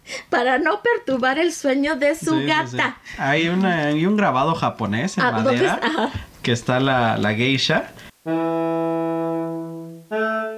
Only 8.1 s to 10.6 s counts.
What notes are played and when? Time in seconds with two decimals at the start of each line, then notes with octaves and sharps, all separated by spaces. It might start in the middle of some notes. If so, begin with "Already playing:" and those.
8.27 E3
10.12 A3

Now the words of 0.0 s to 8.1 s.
para no perturbar el sueño de su Sí, gata. sí. Hay, una, hay un grabado japonés en Ah, ¿dónde madera que está la, la geisha